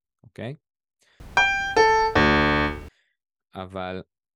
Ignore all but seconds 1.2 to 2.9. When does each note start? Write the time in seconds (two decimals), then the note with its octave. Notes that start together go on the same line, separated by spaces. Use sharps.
1.37 G5
1.76 A4
2.15 D2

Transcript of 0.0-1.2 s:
אוקיי?